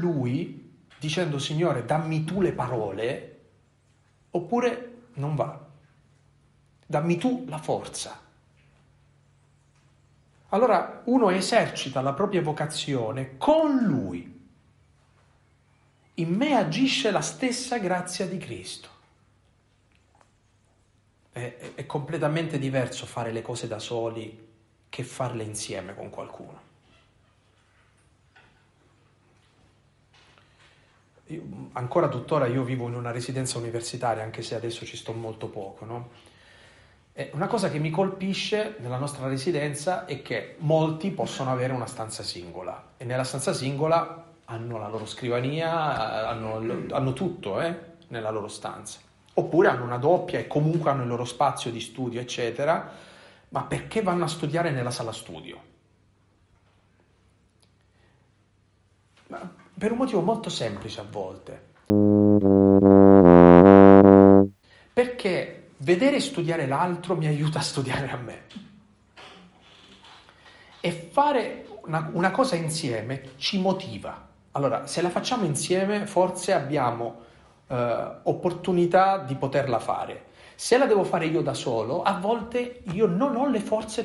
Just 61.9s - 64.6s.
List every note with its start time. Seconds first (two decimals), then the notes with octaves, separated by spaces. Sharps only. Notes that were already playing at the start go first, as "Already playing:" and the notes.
Already playing: G#2
62.41 G2
62.82 G2
63.22 F2
63.63 G2
64.03 G2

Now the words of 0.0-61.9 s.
lui dicendo Signore dammi tu le parole, oppure non va. Dammi tu la forza. Allora uno esercita la propria vocazione con lui. In me agisce la stessa grazia di Cristo. È, è, completamente diverso fare le cose da soli che farle insieme con qualcuno. Io, ancora tuttora io vivo in una residenza universitaria, anche se adesso ci sto molto poco, no? Una cosa che mi colpisce nella nostra residenza è che molti possono avere una stanza singola e nella stanza singola hanno la loro scrivania, hanno, hanno tutto eh, nella loro stanza. Oppure hanno una doppia e comunque hanno il loro spazio di studio, eccetera, ma perché vanno a studiare nella sala studio? Per un motivo molto semplice a volte,